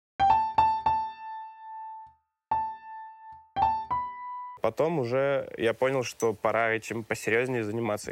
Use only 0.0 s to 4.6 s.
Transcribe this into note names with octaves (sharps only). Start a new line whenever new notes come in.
G5
A5
A5
A5
A5
G5
A5
B5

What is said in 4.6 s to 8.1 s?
Потом уже я понял, что пора этим посерьезнее заниматься.